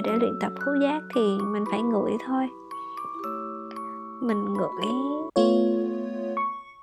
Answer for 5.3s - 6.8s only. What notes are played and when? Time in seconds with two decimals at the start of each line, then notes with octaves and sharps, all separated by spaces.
5.36 A3 B3 F4 C#5
6.37 C#6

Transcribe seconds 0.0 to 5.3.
để luyện tập khứu giác thì mình phải ngửi thôi. Mình ngửi